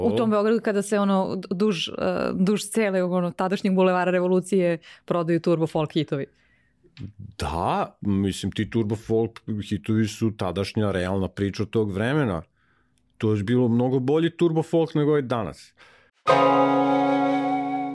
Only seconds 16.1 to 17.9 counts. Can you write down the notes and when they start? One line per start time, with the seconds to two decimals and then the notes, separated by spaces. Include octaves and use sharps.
16.28 C#3 E3 A#3 C#4 C5 F#5 D#6